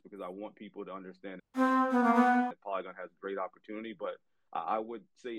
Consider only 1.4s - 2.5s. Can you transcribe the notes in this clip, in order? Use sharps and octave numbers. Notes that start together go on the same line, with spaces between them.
C4
B3
A#3
B3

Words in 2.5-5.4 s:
that Polygon has great opportunity. But I would say